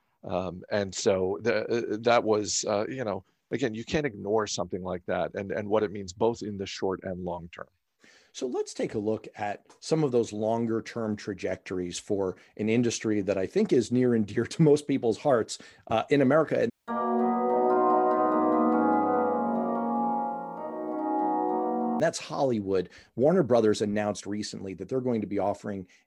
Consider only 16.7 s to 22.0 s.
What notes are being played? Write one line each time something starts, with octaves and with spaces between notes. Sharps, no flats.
B2 A#3
F#3 B3
B2 D#4
F4
B2
D#4
G#2 B3
A#3
F3
B3
G#2 C#4
B3
F3
A#3
F#2
A#3
F3
C#4
F3
F3
B2 D#4
B2 C#4
D#4
F#3 B3
F#3 A#3
F3